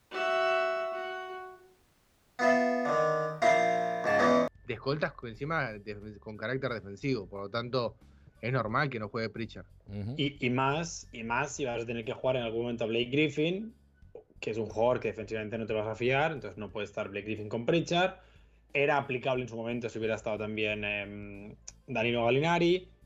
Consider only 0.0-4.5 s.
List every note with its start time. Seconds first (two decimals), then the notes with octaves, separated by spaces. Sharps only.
0.11 F#4 E5
0.92 F#4
2.39 B3 F4 E5
2.85 D3 D#3
3.42 A#1 F3 E4 F5 A#5 C6
4.04 C#2 G#2 A5
4.19 E2 E3 C#4 D#4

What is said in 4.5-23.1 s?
de escoltas encima de- con carácter defensivo. Por lo tanto, es normal que no juegue Pritchard. Y, y más, y más si vas a tener que jugar en algún momento a Blake Griffin, que es un jugador que defensivamente no te vas a fiar, entonces no puede estar Blake Griffin con Pritchard. Era aplicable en su momento si hubiera estado también em, Danilo Gallinari.